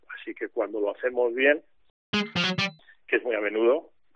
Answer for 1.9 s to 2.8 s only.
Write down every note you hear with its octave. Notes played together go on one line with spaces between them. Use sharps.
G#3
F3
F#3
G3